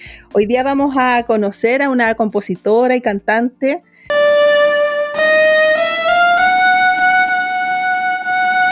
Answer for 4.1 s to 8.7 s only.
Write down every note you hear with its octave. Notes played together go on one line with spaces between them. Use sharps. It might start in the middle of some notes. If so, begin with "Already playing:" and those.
Already playing: D5
D#5
E5
F5
F#5
F#5
F#5
F#5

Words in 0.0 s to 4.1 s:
Hoy día vamos a conocer a una compositora y cantante